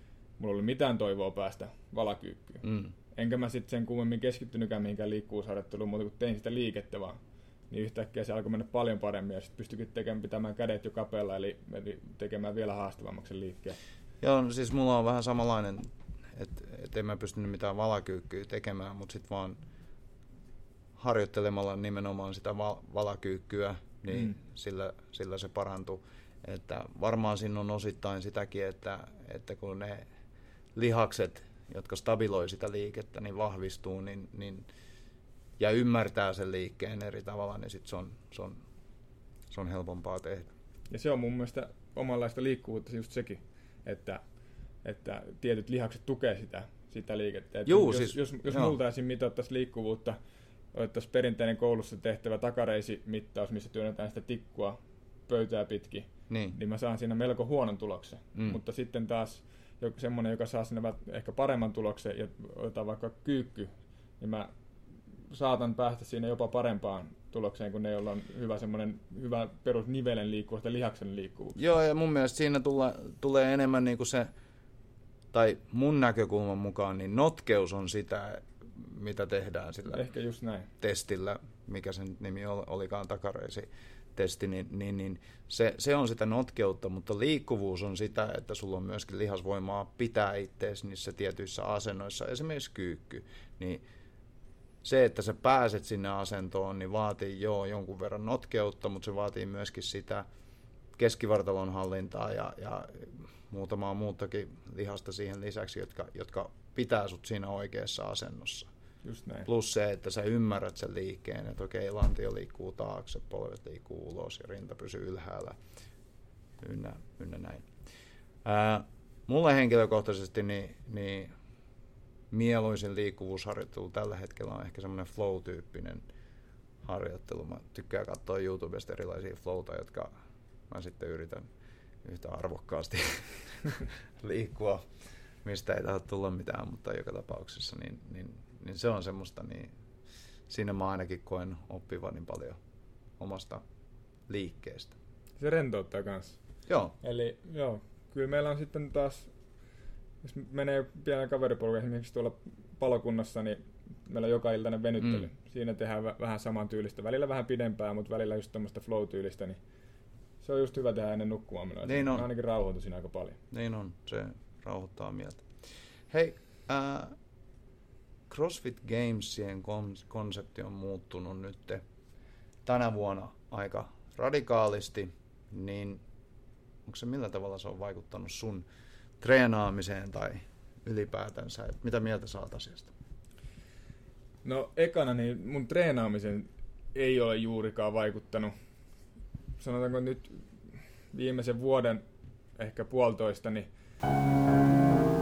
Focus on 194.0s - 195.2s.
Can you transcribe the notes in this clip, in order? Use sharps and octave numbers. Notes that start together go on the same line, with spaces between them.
C#2 F#5
C#3
C#2
E3
C2